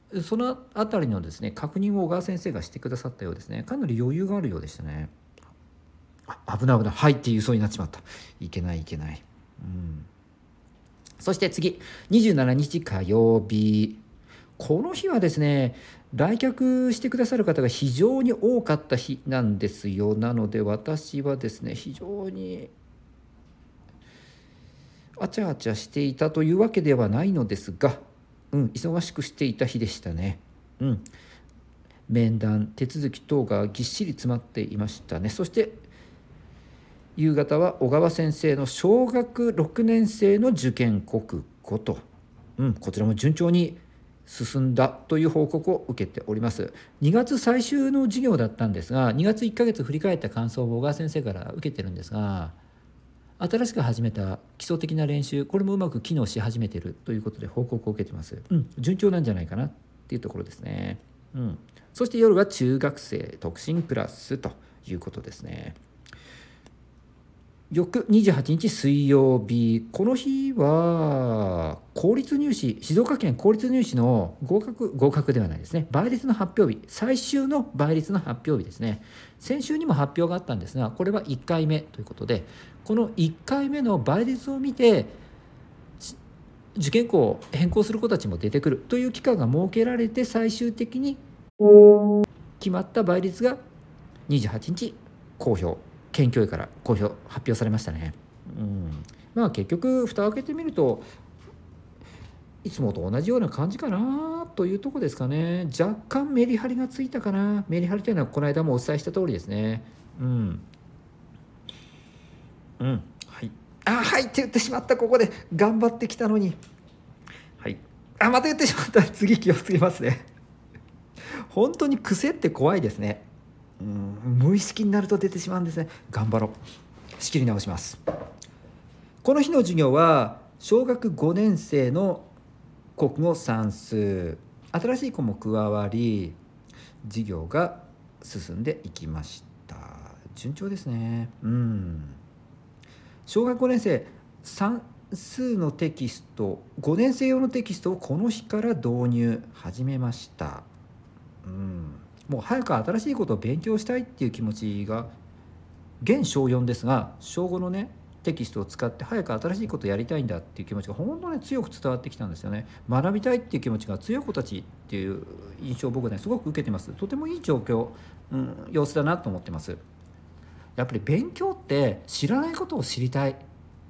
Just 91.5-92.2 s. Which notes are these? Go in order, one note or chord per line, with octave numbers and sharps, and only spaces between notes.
G#3 G#4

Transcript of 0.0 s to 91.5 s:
そのあたりのですね確認を小川先生がしてくださったようですね。かなり余裕があるようでしたね。あ危ない危な。いはいって言いそうになっちまった。いけないいけない、うん、そして次。27日火曜日。この日はですね来客してくださる方が非常に多かった日なんですよ。なので私はですね非常にあちゃあちゃしていたというわけではないのですが、うん、忙しくしていた日でしたね。うん、面談手続き等がぎっしり詰まっていましたね。そして 夕方は小川先生の小学6年生の受験国語と、うん、こちらも順調に進んだという報告を受けております。2月最終の授業だったんですが2月1ヶ月振り返った感想を小川先生から受けてるんですが 新しく始めた基礎的な練習これもうまく機能し始めてるということで報告を受けてます、うん、順調なんじゃないかなっていうところですね、うん、そして夜は中学生特進クラスということですね。翌28日水曜日。この日は公立入試静岡県公立入試の合格合格ではないですね。倍率の発表日。最終の倍率の発表日ですね。先週にも発表があったんですがこれは1回目ということで この1回目の倍率を見て 受験校を変更する子たちも出てくるという期間が設けられて最終的に